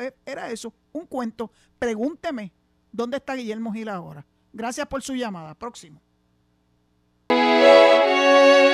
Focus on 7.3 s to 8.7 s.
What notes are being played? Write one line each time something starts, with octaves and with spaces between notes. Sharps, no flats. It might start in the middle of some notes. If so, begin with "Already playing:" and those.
Already playing: B3 E4 G#4
C#5 E5
C#4 F#4 C#5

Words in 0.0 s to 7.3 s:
e, era eso, un cuento. Pregúnteme, ¿dónde está Guillermo Gil ahora? Gracias por su llamada. Próximo.